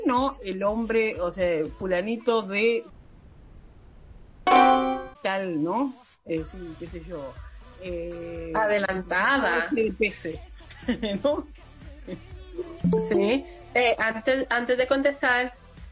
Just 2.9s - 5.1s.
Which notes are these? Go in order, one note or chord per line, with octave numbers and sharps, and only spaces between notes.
C4 F#4 G4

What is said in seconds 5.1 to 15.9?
tal, ¿no? Eh, sí, qué sé yo. Eh, Adelantada. del PC, ¿no? Sí. Eh, antes, antes de contestar,